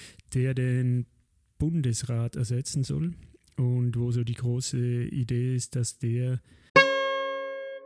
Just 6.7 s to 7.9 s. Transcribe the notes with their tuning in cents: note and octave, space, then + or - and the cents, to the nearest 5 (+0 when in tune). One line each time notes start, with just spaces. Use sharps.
C#5 -40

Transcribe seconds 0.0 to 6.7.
der den Bundesrat ersetzen soll und wo so die große Idee ist, dass der